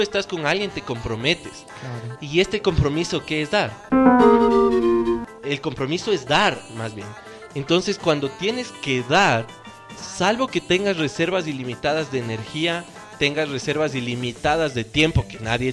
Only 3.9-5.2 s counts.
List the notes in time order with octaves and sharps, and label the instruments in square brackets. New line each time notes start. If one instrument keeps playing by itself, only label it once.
[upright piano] C4
B3
[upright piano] A#3 [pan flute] G#4
[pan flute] G#4
G4
F#4
F4
F4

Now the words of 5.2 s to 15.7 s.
El compromiso es dar, más bien. Entonces, cuando tienes que dar, salvo que tengas reservas ilimitadas de energía, tengas reservas ilimitadas de tiempo que nadie